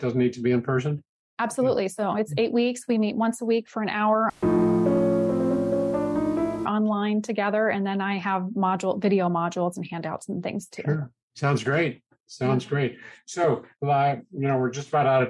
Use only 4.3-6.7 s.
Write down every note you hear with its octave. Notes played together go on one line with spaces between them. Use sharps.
A2 F3 D#4
C#4
C4
C4
C#4
C#4
D4
D#4
E4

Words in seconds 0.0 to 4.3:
doesn't need to be in person? Absolutely. So it's eight weeks. We meet once a week for an hour